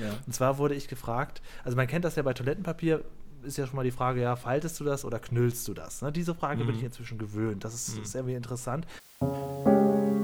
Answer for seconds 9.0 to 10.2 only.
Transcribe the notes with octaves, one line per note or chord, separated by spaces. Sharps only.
C#3
G#3 C#4 G4 C#5